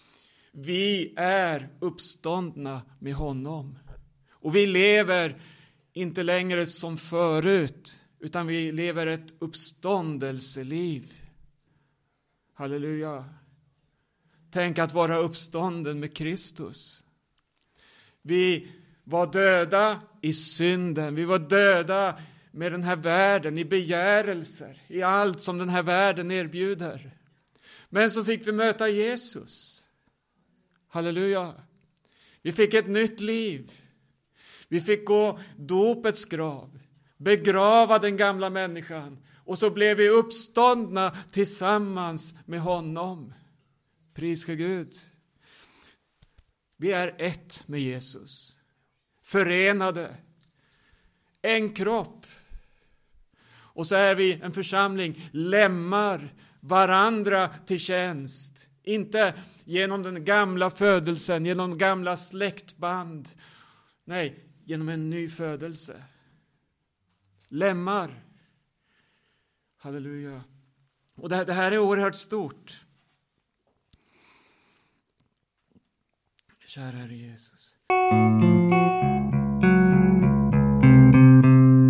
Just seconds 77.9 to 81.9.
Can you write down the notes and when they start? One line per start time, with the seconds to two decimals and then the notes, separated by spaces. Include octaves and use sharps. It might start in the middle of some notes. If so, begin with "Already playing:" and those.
Already playing: F#4
78.11 A2
78.42 F3
78.72 F#4
79.02 C#2
79.33 C#2
79.63 F#3
79.92 C#2
80.23 C#2
80.53 C#2
80.83 C3
81.14 C3
81.44 C3